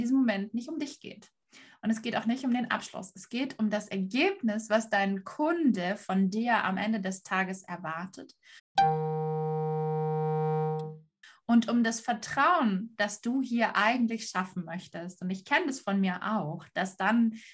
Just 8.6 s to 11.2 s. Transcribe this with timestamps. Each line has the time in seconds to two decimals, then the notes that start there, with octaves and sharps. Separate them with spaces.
8.78 D#3 G5